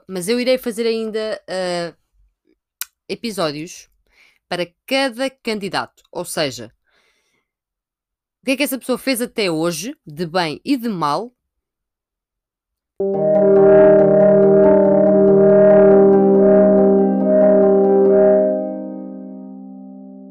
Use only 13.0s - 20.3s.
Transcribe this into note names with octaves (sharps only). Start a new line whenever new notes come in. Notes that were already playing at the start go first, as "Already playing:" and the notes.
Already playing: G3
D#3
G3
D#3
D4
D#3
G3
D#3
D4
D#3
G3
D#3
D#4
G3
C4
G4
D#4
G3
C4
G4
D#4
G3
C4
G4
D#4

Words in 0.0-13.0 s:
Mas eu irei fazer ainda uh, episódios para cada candidato. Ou seja, o que é que essa pessoa fez até hoje, de bem e de mal,